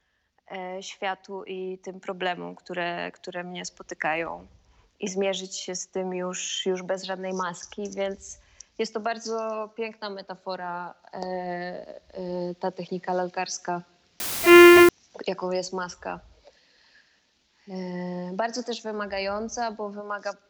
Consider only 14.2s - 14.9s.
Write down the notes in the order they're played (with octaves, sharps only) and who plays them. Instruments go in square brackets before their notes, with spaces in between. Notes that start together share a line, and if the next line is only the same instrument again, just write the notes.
[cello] F4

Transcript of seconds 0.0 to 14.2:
e, światu i tym problemom, które, które mnie spotykają i zmierzyć się z tym już, już bez żadnej maski, więc jest to bardzo piękna metafora, e, e, ta technika lalkarska